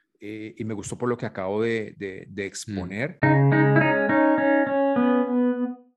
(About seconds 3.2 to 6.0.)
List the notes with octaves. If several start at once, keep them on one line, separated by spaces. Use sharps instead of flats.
C#3 D#4
G#3 D#4
E4
C#4 D#4
C#4 D#4
C#4
C#4
B3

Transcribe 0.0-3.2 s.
eh, y me gustó por lo que acabo de, de, de exponer.